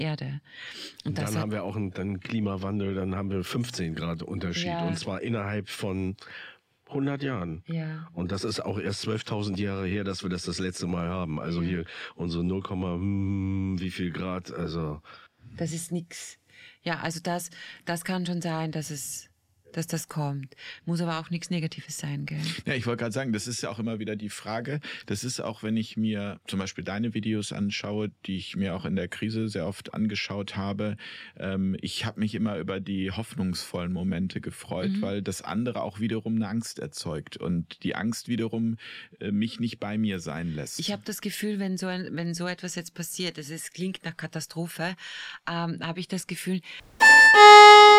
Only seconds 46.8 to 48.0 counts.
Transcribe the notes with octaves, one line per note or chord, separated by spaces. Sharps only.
A5
G#4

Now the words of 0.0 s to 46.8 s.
Erde. Und dann haben wir auch einen, dann Klimawandel, dann haben wir 15 Grad Unterschied ja. und zwar innerhalb von 100 Jahren. Ja. Und das ist auch erst 12.000 Jahre her, dass wir das das letzte Mal haben. Also ja. hier unsere 0, hm, wie viel Grad, also. Das ist nix. Ja, also das, das kann schon sein, dass es dass das kommt. Muss aber auch nichts Negatives sein, gell? Ja, ich wollte gerade sagen, das ist ja auch immer wieder die Frage. Das ist auch, wenn ich mir zum Beispiel deine Videos anschaue, die ich mir auch in der Krise sehr oft angeschaut habe. Ähm, ich habe mich immer über die hoffnungsvollen Momente gefreut, mhm. weil das andere auch wiederum eine Angst erzeugt und die Angst wiederum äh, mich nicht bei mir sein lässt. Ich habe das Gefühl, wenn so ein, wenn so etwas jetzt passiert, es ist, klingt nach Katastrophe, ähm, habe ich das Gefühl,